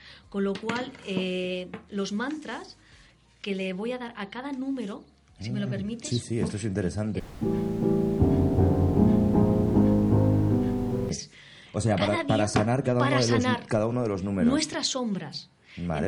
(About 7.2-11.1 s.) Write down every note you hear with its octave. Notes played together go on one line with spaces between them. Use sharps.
A2 E3 G3
A2 E3 G3
F#1 F2 D3 G3 C4
F#1 F2 D3 G3 C4
A#1 G#2 F3 G#3
A#1 G#2 F3 G#3
G#1 G#2 D#3 G#3 C4
G#1 G#2 D#3 G#3 C4
B2 G3 B3
B2 G3 B3